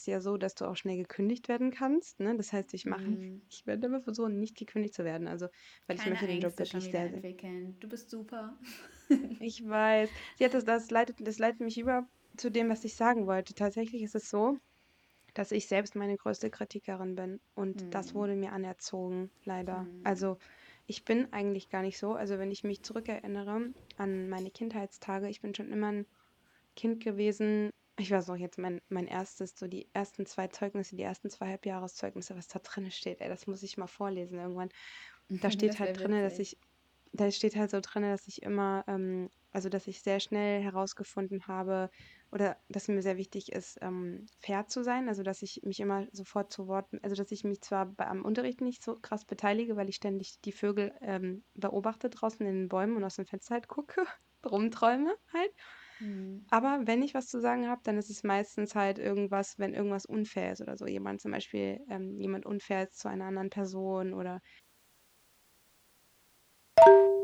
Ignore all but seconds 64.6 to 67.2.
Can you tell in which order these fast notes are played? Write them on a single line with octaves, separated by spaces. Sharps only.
E5 A#5 G4